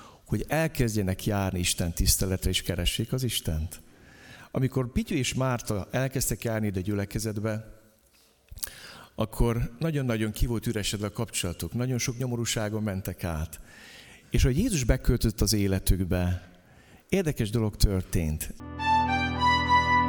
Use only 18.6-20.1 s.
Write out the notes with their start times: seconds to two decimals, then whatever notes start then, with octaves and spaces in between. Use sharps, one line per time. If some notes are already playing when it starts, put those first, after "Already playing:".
Already playing: E2 B2 B3 D4
18.79 A5
19.08 G5
19.38 B5
19.67 B5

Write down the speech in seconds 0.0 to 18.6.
hogy elkezdjenek járni Isten tiszteletre és keressék az Istent. Amikor Pityu és Márta elkezdtek járni ide a gyülekezetbe, akkor nagyon-nagyon ki volt üresedve a kapcsolatuk, nagyon sok nyomorúságon mentek át. És hogy Jézus beköltött az életükbe, érdekes dolog történt.